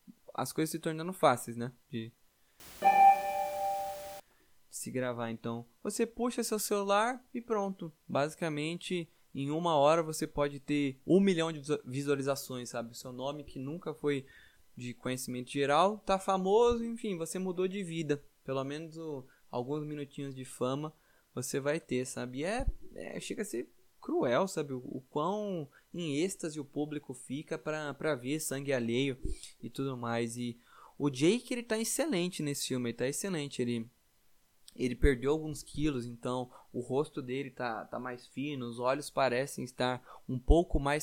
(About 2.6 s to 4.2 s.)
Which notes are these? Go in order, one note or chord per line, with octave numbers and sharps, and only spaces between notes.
D5 G5 G#5